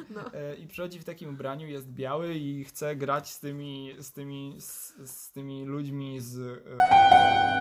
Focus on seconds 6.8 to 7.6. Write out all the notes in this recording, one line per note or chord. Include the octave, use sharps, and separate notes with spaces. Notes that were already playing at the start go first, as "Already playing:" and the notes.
Already playing: F#5
G5
F#5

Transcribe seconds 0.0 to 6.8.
No. I przychodzi w takim ubraniu, jest biały i chce grać z tymi, z tymi, z, z tymi ludźmi z,